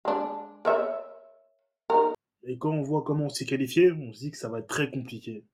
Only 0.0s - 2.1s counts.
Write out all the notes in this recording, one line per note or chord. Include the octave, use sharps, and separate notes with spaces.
G#3 D4
A#4 C#5 E5
D#4 A#4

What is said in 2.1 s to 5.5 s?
et quand on voit comment on s'est qualifié, on se dit que ça va être très compliqué.